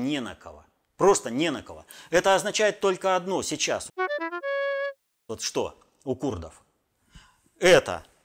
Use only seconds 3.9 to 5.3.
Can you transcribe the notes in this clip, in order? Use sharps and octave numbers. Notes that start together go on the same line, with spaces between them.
F#4
D5
E4
F4
C#5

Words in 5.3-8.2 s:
Вот что у курдов? Это